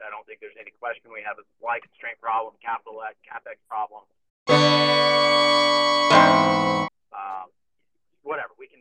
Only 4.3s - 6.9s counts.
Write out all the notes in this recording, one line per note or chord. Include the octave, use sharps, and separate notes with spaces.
D3 B3 B5 C#6
E2 G#2 C4